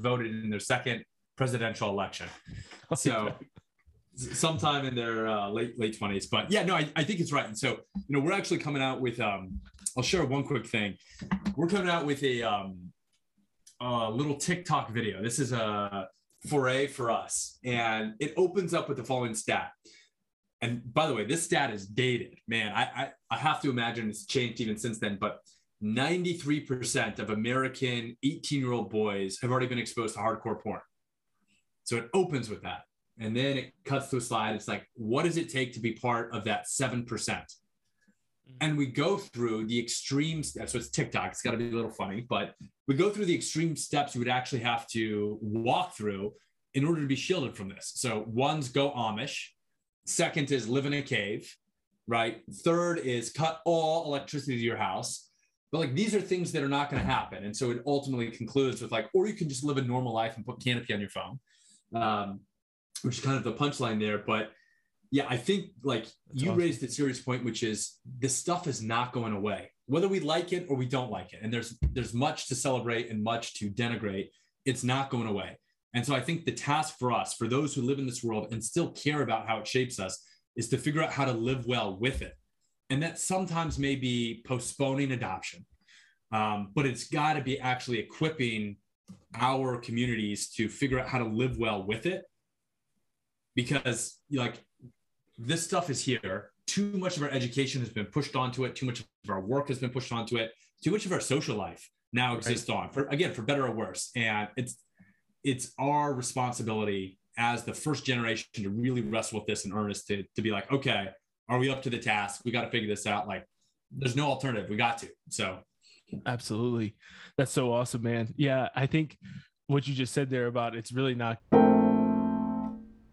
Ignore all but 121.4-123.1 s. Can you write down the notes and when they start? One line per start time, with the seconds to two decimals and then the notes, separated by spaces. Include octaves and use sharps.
121.52 A#1 A3 C4 A#4 G5